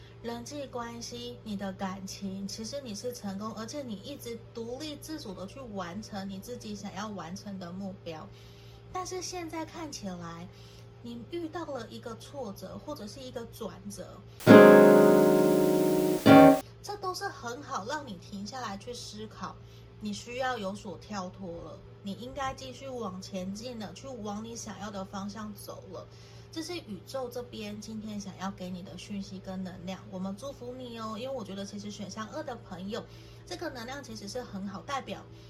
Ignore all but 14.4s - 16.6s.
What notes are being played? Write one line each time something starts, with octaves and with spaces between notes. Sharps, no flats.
D#3 F#3 G#3 C4 D4 G#4
E2 D#3 C#4 D5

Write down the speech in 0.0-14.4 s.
人际关系、你的感情，其实你是成功，而且你一直独立自主的去完成你自己想要完成的目标。但是现在看起来，你遇到了一个挫折，或者是一个转折，